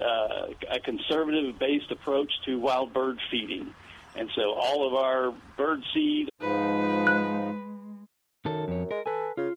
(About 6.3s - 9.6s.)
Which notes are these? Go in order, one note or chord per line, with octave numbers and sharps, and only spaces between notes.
G#2 F3 G#3 D#4 B4
F#6
F#2 D#3 A4
F2 C#5
G#3 A#4
A4 B4 G#5
C#3 F4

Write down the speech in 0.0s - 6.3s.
uh, a conservative-based approach to wild bird feeding. And so, all of our bird seed,